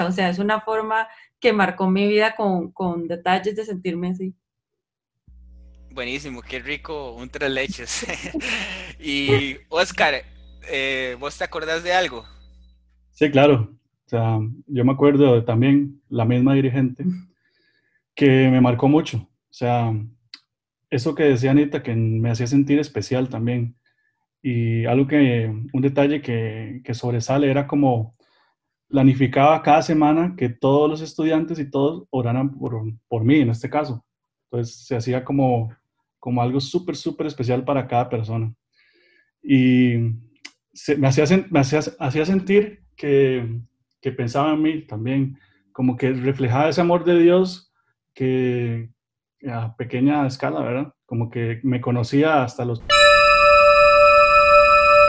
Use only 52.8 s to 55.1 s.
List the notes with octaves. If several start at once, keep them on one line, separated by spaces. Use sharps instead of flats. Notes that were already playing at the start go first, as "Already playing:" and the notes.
D5 E6 D#7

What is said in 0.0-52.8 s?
o sea, es una forma que marcó mi vida con, con detalles de sentirme así. Buenísimo, qué rico, un tres leches. y Oscar, eh, ¿vos te acordás de algo? Sí, claro. O sea, yo me acuerdo de también la misma dirigente que me marcó mucho. O sea, eso que decía Anita, que me hacía sentir especial también. Y algo que, un detalle que, que sobresale era como planificaba cada semana que todos los estudiantes y todos oraran por, por mí en este caso. Entonces se hacía como, como algo súper, súper especial para cada persona. Y me, hacía, me hacía, hacía sentir que, que, pensaba en mí también, como que reflejaba ese amor de Dios que a pequeña escala, ¿verdad? Como que me conocía hasta los